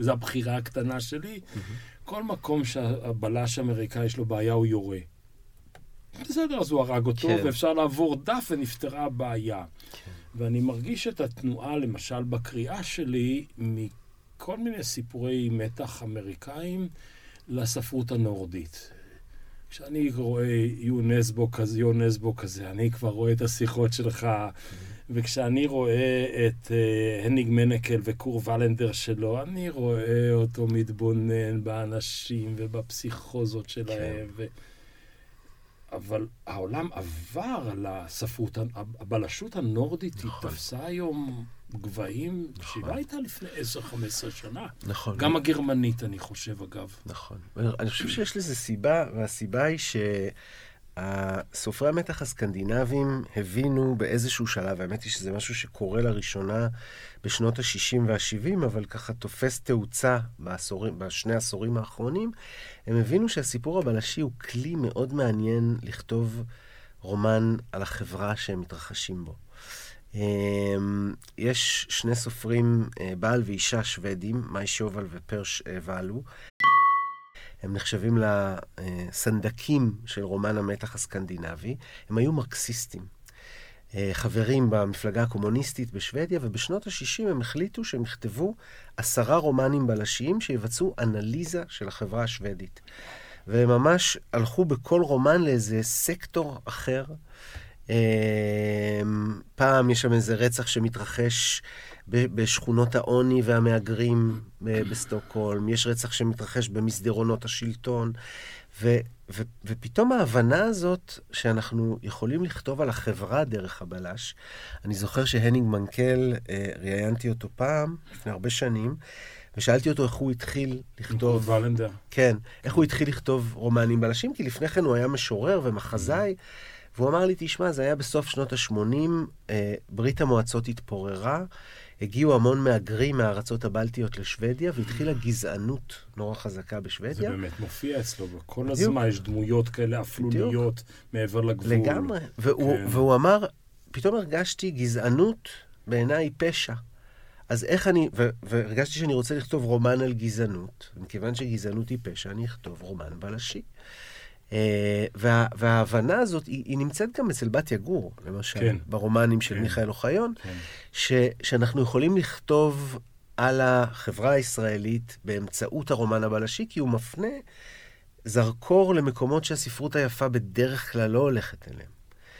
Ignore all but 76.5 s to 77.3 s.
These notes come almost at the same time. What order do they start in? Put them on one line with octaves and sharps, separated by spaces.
B6 C#6 D6